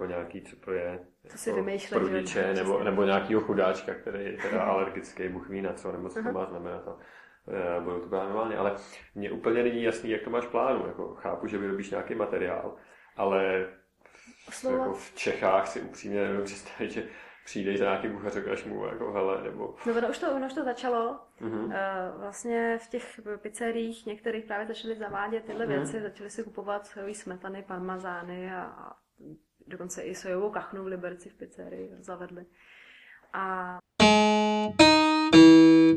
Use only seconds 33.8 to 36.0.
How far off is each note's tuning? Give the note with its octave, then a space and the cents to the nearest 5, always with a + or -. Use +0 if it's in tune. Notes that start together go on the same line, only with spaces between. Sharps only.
G#3 +35
D#4 +0
E3 -25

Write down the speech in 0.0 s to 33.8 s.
nějaký, co to je, to si vymýšlej, prodiče, nebo, nebo nějakýho chudáčka, který je teda alergický, buch ví na co, nebo co to má znamenat. Eh, budou to normálně, ale mně úplně není jasný, jak to máš plánu. Jako, chápu, že vyrobíš nějaký materiál, ale v, jako v Čechách si upřímně nevím představit, že přijdeš za nějaký buch a řekneš mu, jako hele, nebo... No ono už to, ono už to začalo. Mm-hmm. Vlastně v těch pizzeriích některých právě začali zavádět tyhle mm-hmm. věci, začali si kupovat sojové smetany, parmazány a, a dokonce i sojovou kachnu v Liberci v pizzerii zavedli. A